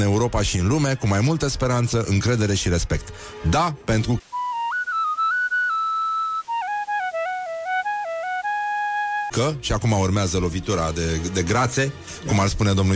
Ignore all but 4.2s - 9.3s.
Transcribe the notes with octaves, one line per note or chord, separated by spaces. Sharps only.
B5
A#5
F#6
F#6
E6
D#6
E6
F#6
F#6
E6
A#5
F#5
G#5
G#5
F#5
E5
F#5
E5
F#5
G#5
E5
F#5
G#5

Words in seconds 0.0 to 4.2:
Europa și în lume cu mai multă speranță, încredere și respect. Da, pentru